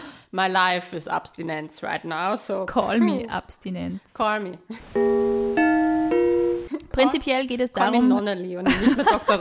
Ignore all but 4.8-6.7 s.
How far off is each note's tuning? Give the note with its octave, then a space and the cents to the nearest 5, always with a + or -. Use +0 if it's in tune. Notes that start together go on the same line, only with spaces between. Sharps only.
A#3 +0 G#4 -40 B4 -25
D#4 +20 F5 +0
F4 +0 A#4 +45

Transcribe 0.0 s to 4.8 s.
my life is Abstinenz right now, so Call me Abstinenz. call me.